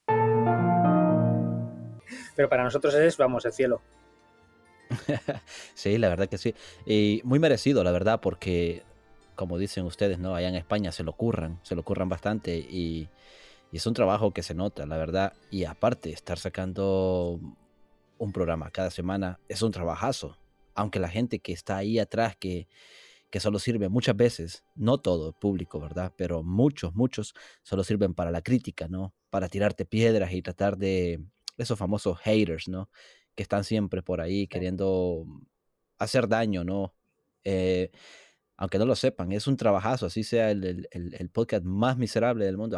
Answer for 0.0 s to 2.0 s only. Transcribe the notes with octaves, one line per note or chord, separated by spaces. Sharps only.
A#2 A4 A5
A#2
F4 F5
F3
F3 D#4 D#5
A#2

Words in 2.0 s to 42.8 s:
Pero para nosotros es, vamos, el cielo. sí, la verdad que sí. Y muy merecido, la verdad, porque, como dicen ustedes, ¿no? Allá en España se lo curran, se lo curran bastante y, es un trabajo que se nota, la verdad. Y aparte, estar sacando un programa cada semana es un trabajazo. Aunque la gente que está ahí atrás, que, que solo sirve muchas veces, no todo público, ¿verdad? Pero muchos, muchos solo sirven para la crítica, ¿no? Para tirarte piedras y tratar de esos famosos haters, ¿no? Que están siempre por ahí queriendo hacer daño, ¿no? Eh, aunque no lo sepan, es un trabajazo, así sea el, podcast más miserable del mundo,